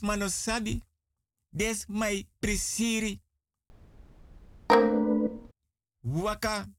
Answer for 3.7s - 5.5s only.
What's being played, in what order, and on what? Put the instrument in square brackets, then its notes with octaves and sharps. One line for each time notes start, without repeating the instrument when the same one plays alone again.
[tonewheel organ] A3 D4 B4 [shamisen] A#3 C4 A#4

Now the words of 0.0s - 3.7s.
mano sabi. Des mai prisiri.